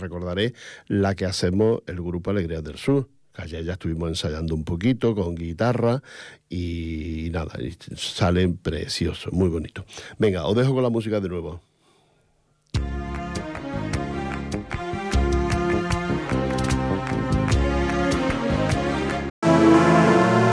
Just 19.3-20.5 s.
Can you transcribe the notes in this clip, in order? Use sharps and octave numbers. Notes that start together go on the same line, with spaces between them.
F2 C#3 E3 A3 E4
F4
A#2 F#3 A3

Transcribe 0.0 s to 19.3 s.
recordaré la que hacemos el grupo Alegría del Sur. Ayer ya estuvimos ensayando un poquito con guitarra y nada, salen preciosos, muy bonito. Venga, os dejo con la música de nuevo.